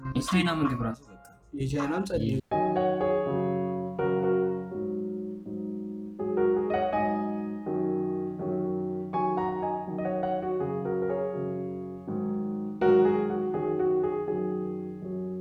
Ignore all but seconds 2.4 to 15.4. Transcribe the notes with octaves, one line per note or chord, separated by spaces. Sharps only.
F#2 D#3 F#3 D#5 G#5
C#5 F#5
G#4 C#5
F#2 C#3 F#3
F#2 C#3 F#3 F#4 A#4
F#4 A#4
G#2 F#3
G#2 F#3
G#2 F#3 G#4
F#4 A#4
G#4
D#5
C#5 F#5
G#2 F#3 D#5 G#5
F#2 D#3 F#3
F#2 D#3 F#3
F#2 D#3 F#3 G#5 C#6
F#5 A#5
D#5 G#5
F#2 D#3 F#3
D#5
C#5 F#5
C#5 F#5
F#4
F#2 C#3 F#3 G#4
F#4 A#4
A#4
G#4 C#5
F#2 C#3 F#3
G#2 D#3 F#3
G#2 D#3 F#3 F#4 A#4
G#4
F#4
F#2 D#3 F#3 G#4
F#4
G#4
F#2 D#3 F#3 G#4
F#2 F#3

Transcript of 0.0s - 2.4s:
የቻይና ምግብ ራሱ